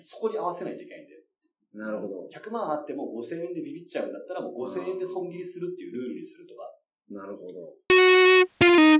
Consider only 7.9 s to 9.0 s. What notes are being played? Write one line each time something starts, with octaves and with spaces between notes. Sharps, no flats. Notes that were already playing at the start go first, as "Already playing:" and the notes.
Already playing: F#4
F4
D#4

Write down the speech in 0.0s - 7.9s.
そこに合わせないといけないんで。なるほど。100万あっても5000円でビビっちゃうんだったらもう5000円で損切りするっていうルールにするとか。なるほど。